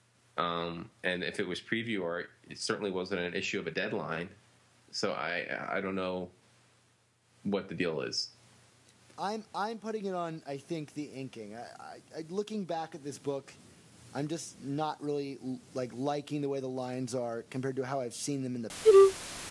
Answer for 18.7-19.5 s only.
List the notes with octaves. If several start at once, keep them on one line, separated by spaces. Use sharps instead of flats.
A4
G4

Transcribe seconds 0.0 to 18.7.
um, and if it was preview art it certainly wasn't an issue of a deadline so i i don't know what the deal is I'm I'm putting it on. I think the inking. I, I, I looking back at this book, I'm just not really like liking the way the lines are compared to how I've seen them in the